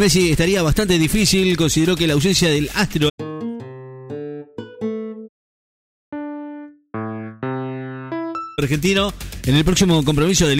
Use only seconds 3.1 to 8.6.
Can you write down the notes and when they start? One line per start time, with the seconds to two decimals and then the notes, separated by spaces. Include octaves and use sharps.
3.19 D#3
3.41 A#3
3.60 C3
4.10 D3
4.58 B4
4.81 A3
6.12 D4
6.94 A2
7.43 C3
8.12 E4
8.35 E6